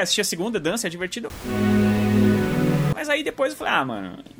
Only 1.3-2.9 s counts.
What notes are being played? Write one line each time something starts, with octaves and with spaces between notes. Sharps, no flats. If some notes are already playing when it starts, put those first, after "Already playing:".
G#2 G#3 B3 F#4
E2 D3 F#3 B3